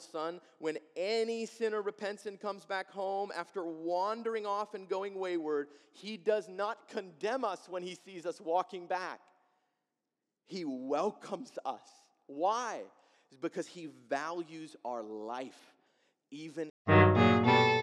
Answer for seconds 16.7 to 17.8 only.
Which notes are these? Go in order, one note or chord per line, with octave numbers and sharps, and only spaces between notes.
G2 D#3 F#3
A#2 F#3 G#4
B2 G3 A4